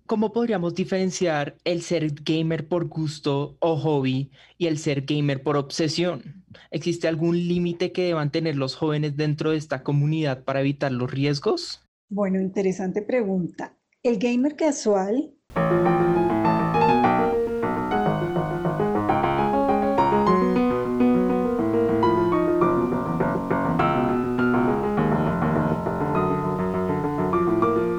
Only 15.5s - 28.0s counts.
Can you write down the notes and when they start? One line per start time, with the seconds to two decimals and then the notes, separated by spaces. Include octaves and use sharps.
15.56 A1 C#5
15.71 F3
15.85 A1 G5
16.00 F3
16.15 A2 G#5
16.30 A2
16.44 A1 A5
16.59 A1
16.74 A#3 G#5
16.81 A5
16.88 B2 G#5
17.04 B1 G5
17.19 A#3
17.32 A#3
17.47 A#3
17.63 B1
17.76 B1
17.91 G#3 F#5
18.06 G#1
18.21 F3
18.36 G#1
18.51 F3
18.65 G#1
18.79 G#3
18.95 G#2
19.09 C#2 G5
19.23 C#2
19.38 G#3 G#5
19.53 C#4
19.68 G#3 G5
19.82 C#4
19.98 C#2 A#5
20.12 G#3
20.27 F#3 C6
20.41 B3
20.56 B3
20.70 B2
20.85 B2
21.00 B3
21.14 F#3
21.30 B3
21.44 A#3
21.59 A2
21.73 A#3
21.89 A2
22.03 F3 B5
22.17 F3
22.32 D#4 C#6
22.48 F3
22.61 F#1 D6
22.77 B2
22.92 F#1
23.06 E2
23.20 F#1
23.35 F#1
23.51 F#1
23.65 E2
23.79 C#2 E6
23.94 B2
24.09 B2
24.23 B2
24.38 B2 F6
24.54 C#2
24.68 G#3
24.83 G#3
24.97 D#2
25.12 F1
25.27 F1
25.42 D#2
25.56 F1
25.71 F1
25.86 F1
26.00 D3
26.15 F#2 D#6
26.30 D3
26.44 F#2
26.58 F#2
26.73 F#2
26.89 D3
27.04 D3
27.18 F#2
27.33 F3 D6
27.47 A2
27.62 A#3 D6
27.76 F3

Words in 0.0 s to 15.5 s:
¿Cómo podríamos diferenciar el ser gamer por gusto o hobby y el ser gamer por obsesión? ¿Existe algún límite que deban tener los jóvenes dentro de esta comunidad para evitar los riesgos? Bueno, interesante pregunta. El gamer casual